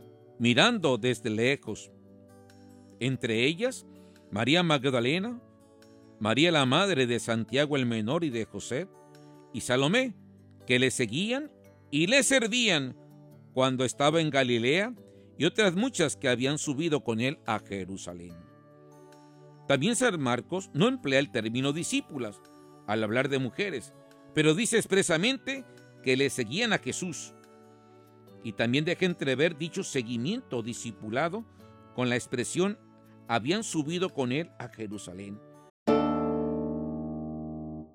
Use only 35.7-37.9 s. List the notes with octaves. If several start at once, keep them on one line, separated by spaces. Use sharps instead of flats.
D#2 D4 A4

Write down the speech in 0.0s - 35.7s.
mirando desde lejos, entre ellas María Magdalena, María la madre de Santiago el menor y de José, y Salomé, que le seguían y le servían cuando estaba en Galilea, y otras muchas que habían subido con él a Jerusalén. También San Marcos no emplea el término discípulas, al hablar de mujeres, pero dice expresamente que le seguían a Jesús. Y también deja entrever dicho seguimiento discipulado con la expresión habían subido con él a Jerusalén,